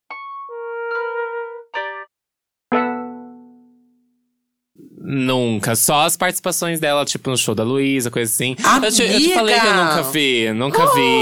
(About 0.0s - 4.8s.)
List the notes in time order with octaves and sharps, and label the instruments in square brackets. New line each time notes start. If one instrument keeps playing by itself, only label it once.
[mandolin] C#6
[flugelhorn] A#4
[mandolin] B4 F6
G4 D5 A#5
[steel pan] B3 A4 E5 F#5